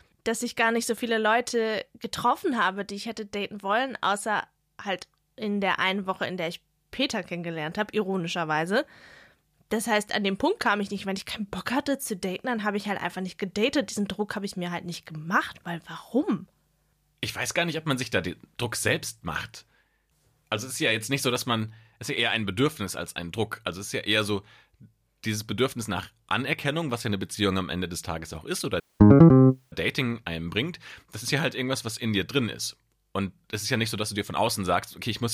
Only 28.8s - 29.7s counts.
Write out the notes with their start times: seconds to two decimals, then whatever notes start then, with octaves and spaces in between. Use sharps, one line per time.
29.01 G#2
29.10 C#3
29.20 E3
29.30 C3